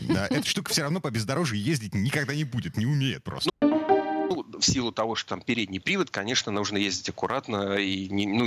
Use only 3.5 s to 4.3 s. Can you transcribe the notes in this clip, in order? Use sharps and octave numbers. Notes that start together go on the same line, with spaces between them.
D4
D#4
G4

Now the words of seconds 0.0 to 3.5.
Эта штука все равно по бездорожью ездить никогда не будет, не умеет просто.